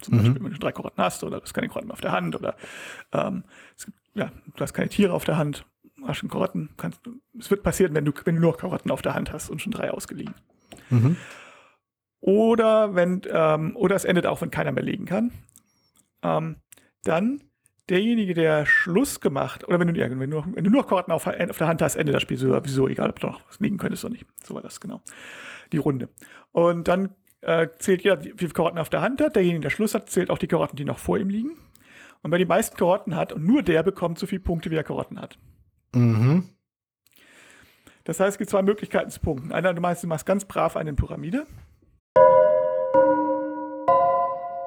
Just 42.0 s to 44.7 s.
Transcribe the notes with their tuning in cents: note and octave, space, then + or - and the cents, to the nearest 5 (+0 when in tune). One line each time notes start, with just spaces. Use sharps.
C5 +0 D#5 -35 B5 +0
D#4 -45 C5 +35 B5 -40
C#5 -45 F5 +0 B5 +45